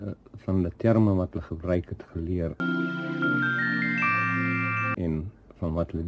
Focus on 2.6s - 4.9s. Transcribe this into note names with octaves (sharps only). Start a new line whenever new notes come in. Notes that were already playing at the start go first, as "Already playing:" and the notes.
Already playing: D3 F3 C4 E4 F6
C3 F3 A#3 D4 F6
G6
A#6
A6
C7
E7
A2 F3 C4 D6 D7
E7